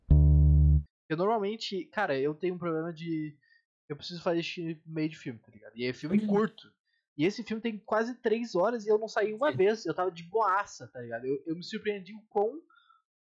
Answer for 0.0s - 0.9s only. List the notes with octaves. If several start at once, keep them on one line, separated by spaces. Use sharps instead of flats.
D2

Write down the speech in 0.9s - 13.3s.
Eu normalmente, cara, eu tenho um problema de. Eu preciso fazer xixi no meio de filme, tá ligado? E é filme curto. E esse filme tem quase 3 horas e eu não saí uma Sim. vez. Eu tava de boaça, tá ligado? Eu, eu me surpreendi o quão